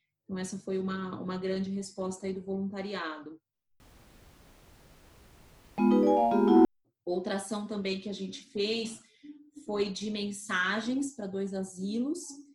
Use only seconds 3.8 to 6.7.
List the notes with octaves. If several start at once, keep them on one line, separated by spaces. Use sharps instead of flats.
G#3 B3 F4
D#4 G4 B4
D5 G#5
A#3 F5
G#3 A#3 B3 F4 G4 G#4
A#3 B3 E4 F#4 F#5 A5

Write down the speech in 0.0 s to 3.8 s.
Então, essa foi uma, uma grande resposta aí do voluntariado.